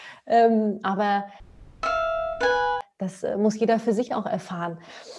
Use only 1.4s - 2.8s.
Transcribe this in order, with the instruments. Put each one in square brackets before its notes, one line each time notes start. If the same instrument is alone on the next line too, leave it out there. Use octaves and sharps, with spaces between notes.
[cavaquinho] E5 F5
B4 G#5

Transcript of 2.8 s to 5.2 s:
das äh, muss jeder für sich auch erfahren.